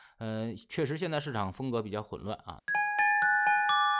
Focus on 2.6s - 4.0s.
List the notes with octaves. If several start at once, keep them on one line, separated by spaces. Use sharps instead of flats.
G#6
G#5
G#5 A6
F#6
G#5
D6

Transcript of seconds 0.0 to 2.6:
呃，确实现在市场风格比较混乱啊。